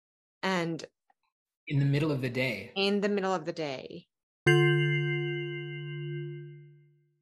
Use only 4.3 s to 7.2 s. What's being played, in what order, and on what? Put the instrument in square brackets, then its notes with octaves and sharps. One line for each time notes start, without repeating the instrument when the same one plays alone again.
[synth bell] D3 F4 G6 C7 F7 F#7